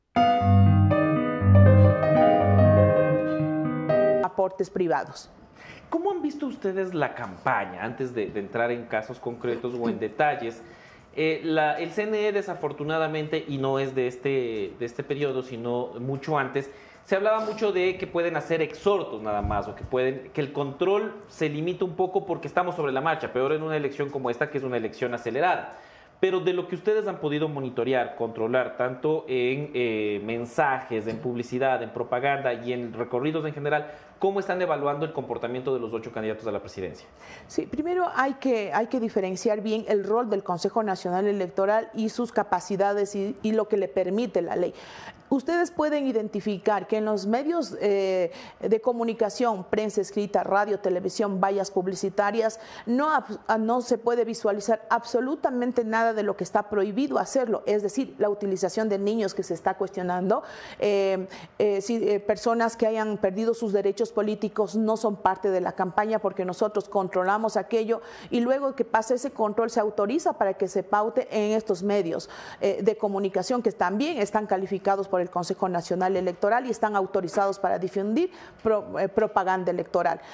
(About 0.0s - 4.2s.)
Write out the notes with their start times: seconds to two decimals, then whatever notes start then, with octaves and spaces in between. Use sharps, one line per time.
0.16 B3 F5
0.41 G2
0.66 D#3
0.90 D#4 D5
1.16 B3
1.41 G2
1.55 D5
1.66 D#3 C5
1.84 D5
1.90 D#4
2.03 D#5
2.15 B3 G5
2.21 F5
2.40 G2 D5
2.58 D#5
2.65 D#3
2.77 C5
2.90 D#4
2.96 C5
3.15 D#4
3.39 D#3
3.65 B3
3.89 G4 D#5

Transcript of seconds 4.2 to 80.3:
aportes privados. ¿Cómo han visto ustedes la campaña antes de, entrar en casos concretos o en detalles? Eh, el CNE desafortunadamente, y no es de este, de este periodo, sino mucho antes, se hablaba mucho de que pueden hacer exhortos nada más, o que, pueden, que el control se limita un poco porque estamos sobre la marcha, peor en una elección como esta, que es una elección acelerada pero de lo que ustedes han podido monitorear, controlar, tanto en eh, mensajes, en publicidad, en propaganda y en recorridos en general, ¿cómo están evaluando el comportamiento de los ocho candidatos a la presidencia? Sí, primero hay que, hay que diferenciar bien el rol del Consejo Nacional Electoral y sus capacidades y, y lo que le permite la ley ustedes pueden identificar que en los medios eh, de comunicación, prensa escrita, radio, televisión, vallas publicitarias, no, no se puede visualizar absolutamente nada de lo que está prohibido hacerlo, es decir, la utilización de niños que se está cuestionando, eh, si, personas que hayan perdido sus derechos políticos no son parte de la campaña porque nosotros controlamos aquello y luego que pase ese control se autoriza para que se paute en estos medios eh, de comunicación que también están calificados por el Consejo Nacional Electoral y están autorizados para difundir eh, propaganda electoral.